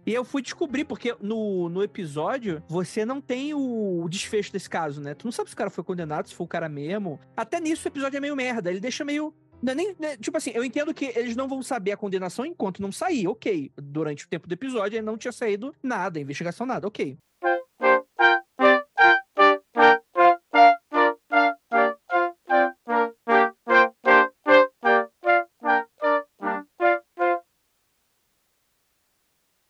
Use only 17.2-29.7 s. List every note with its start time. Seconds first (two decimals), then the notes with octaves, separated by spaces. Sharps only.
17.41 F4 C5 G5
17.81 A#3 D4 G4 C5
18.20 F4 A#4 G5
18.60 C4 G4 D5
18.98 F4 A#4 G5
19.37 D4 G4 D5
19.76 A#3 D4 A#4 G5
20.16 F4 C5 F5
20.54 D4 A#4 F5
20.94 D4 F4 A#4 D5
21.33 D4 A#4 F5
21.72 A#3 D4 G4 D5 F5
22.11 F4 C5 F5
22.50 C4 F4 D5 G5
22.89 A#3 D4 A#4
23.29 A#3 D4 G4
23.68 A#3 F4 C5 G5
24.06 A#3 D4 G4 C5
24.46 D4 G4 C5
24.85 A#3 G4 A#4 D5 G5
25.24 F4 D5 F5
25.63 A#3 D4 A#4 G5
26.02 D4 A#4 D5
26.41 G3 A#3 D4
26.80 F4 D5 F5
27.19 F4 C5 F5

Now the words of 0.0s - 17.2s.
E eu fui descobrir, porque no, no episódio você não tem o, o desfecho desse caso, né? Tu não sabe se o cara foi condenado, se foi o cara mesmo. Até nisso o episódio é meio merda. Ele deixa meio. Não é nem, né, tipo assim, eu entendo que eles não vão saber a condenação enquanto não sair, ok. Durante o tempo do episódio, ele não tinha saído nada, investigação nada, ok.